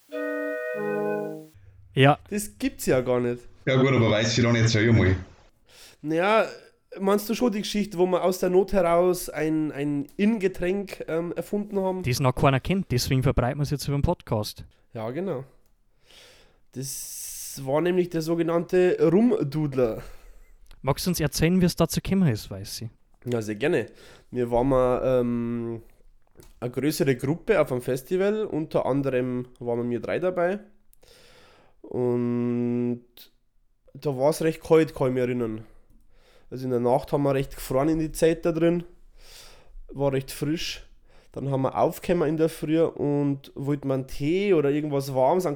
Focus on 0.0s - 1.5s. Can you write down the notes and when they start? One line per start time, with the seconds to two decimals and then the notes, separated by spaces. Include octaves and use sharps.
0.12 D4 B4 D#5
0.76 D#3 G#3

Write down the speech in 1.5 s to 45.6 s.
Ja, Das gibt's ja gar nicht. Ja gut, aber weiß ich dann erzähl mal. Naja, meinst du schon die Geschichte, wo wir aus der Not heraus ein, ein In-Getränk ähm, erfunden haben? das noch keiner kennt, deswegen verbreiten wir es jetzt über den Podcast. Ja, genau. Das war nämlich der sogenannte Rumdudler. Magst du uns erzählen, wie es dazu gekommen ist, weiß ich? Ja, sehr gerne. Wir waren mal ähm, eine größere Gruppe auf einem Festival, unter anderem waren wir drei dabei. Und da war es recht kalt, kann ich mich erinnern. Also in der Nacht haben wir recht gefroren in die Zeit da drin. War recht frisch. Dann haben wir aufgekommen in der Früh und wollten einen Tee oder irgendwas Warmes, einen